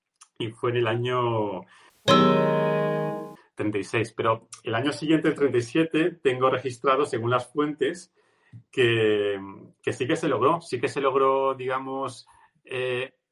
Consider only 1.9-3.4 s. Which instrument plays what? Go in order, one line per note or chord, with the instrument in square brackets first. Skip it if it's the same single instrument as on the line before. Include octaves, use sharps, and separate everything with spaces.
[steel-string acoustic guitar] D#3 [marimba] F#3 B3 G4 [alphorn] G#3 [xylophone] C#5 C6 E6